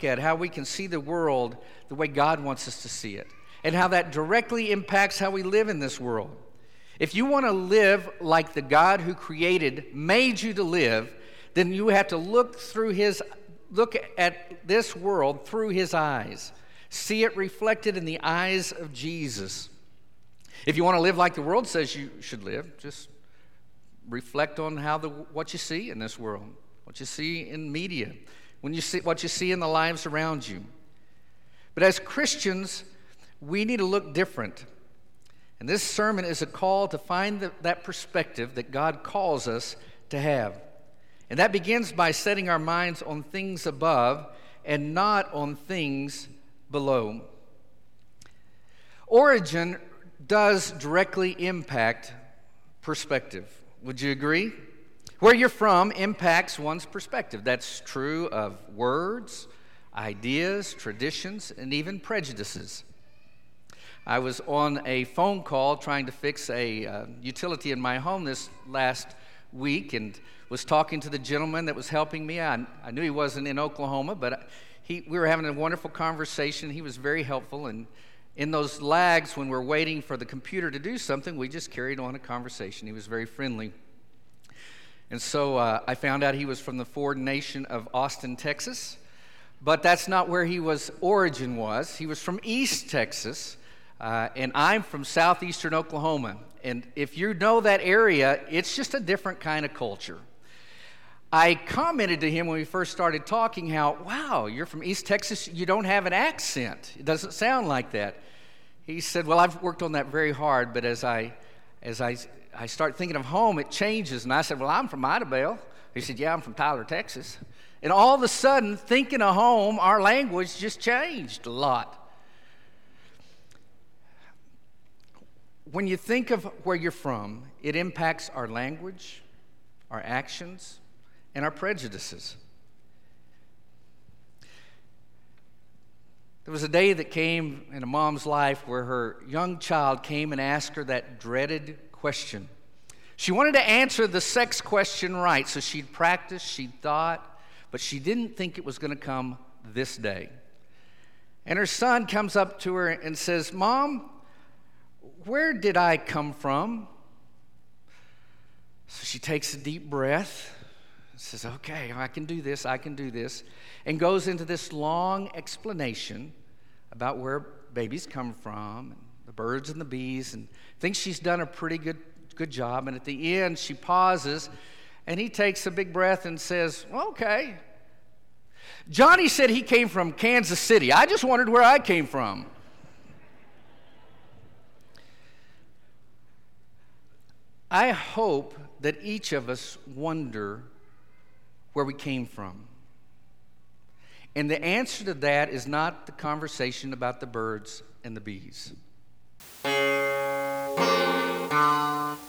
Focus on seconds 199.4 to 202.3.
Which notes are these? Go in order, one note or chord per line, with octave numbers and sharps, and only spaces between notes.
C#3
F2 A#3
D3